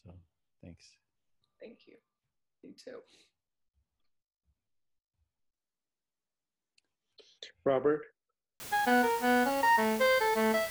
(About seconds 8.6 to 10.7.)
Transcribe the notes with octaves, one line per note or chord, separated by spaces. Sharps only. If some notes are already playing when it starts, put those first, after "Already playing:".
G#5
B3
A#4
B3
C#4
A#5
A3
C5
A4
A3
E5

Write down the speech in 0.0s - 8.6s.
So thanks. Thank you. You too. Robert?